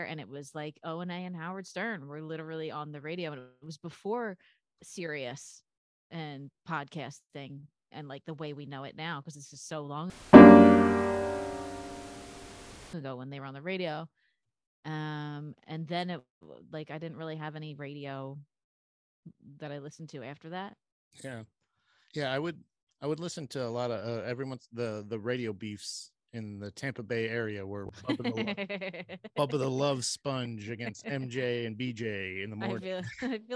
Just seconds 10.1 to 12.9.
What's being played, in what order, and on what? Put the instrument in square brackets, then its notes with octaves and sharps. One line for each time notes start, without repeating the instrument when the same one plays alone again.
[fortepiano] F#2 G3 A#3 D4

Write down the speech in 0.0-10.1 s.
And it was like O and A and Howard Stern were literally on the radio. And it was before Sirius and podcasting and like the way we know it now, because this is so long